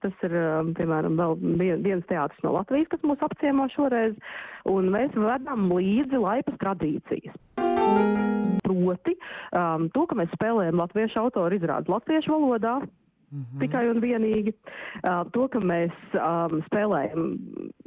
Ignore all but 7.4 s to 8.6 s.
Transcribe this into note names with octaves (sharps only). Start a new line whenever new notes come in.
B3 F4 G4
G4 A4
G#3
G#4 A#4
B3 G#4 A#4
F#3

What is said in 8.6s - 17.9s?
Proti, um, to, ka mēs spēlējam latviešu autoru izrādes latviešu valodā, Mm -hmm. Tikai un vienīgi uh, to, ka mēs um, spēlējam